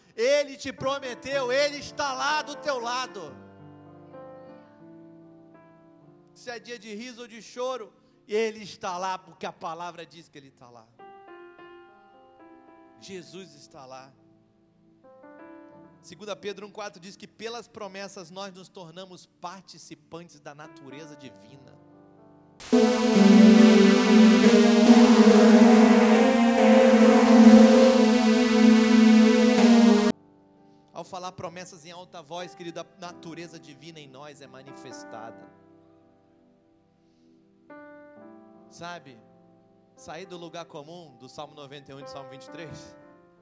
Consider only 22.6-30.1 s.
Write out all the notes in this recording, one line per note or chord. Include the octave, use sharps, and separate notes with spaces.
A3 B3
G3 A3
G3 A3
G#3 A#3
A3 B3
G#3 A#3
A3 B3
A#3 C4
A3 B3
A3 B3
A3 B3
G#3 A#3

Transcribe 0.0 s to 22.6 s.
Ele te prometeu, Ele está lá do teu lado. Se é dia de riso ou de choro, Ele está lá, porque a palavra diz que Ele está lá. Jesus está lá. 2 Pedro 1,4 diz que pelas promessas nós nos tornamos participantes da natureza divina.